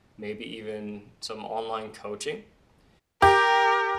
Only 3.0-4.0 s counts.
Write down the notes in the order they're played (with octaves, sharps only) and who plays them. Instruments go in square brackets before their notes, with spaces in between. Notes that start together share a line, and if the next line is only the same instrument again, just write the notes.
[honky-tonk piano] G4 [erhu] A#4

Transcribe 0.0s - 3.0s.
maybe even some online coaching,